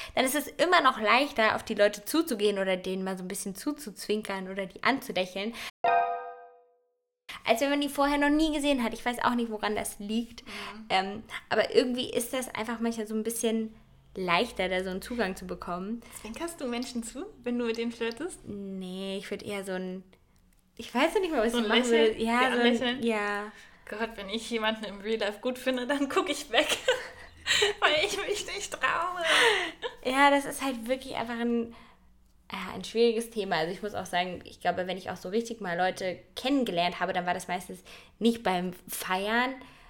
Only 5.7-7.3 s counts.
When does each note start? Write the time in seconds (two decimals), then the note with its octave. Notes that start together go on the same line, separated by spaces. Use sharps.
5.84 B4 F5 G5 A#5 D#6